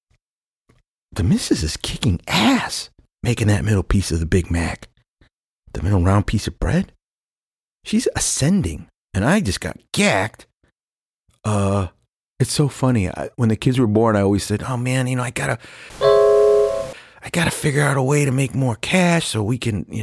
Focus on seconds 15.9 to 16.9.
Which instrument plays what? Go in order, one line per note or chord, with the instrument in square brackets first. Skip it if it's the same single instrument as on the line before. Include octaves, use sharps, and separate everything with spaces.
[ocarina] G#4 [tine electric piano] C5 C#5 E5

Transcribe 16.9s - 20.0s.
I got to figure out a way to make more cash so we can, you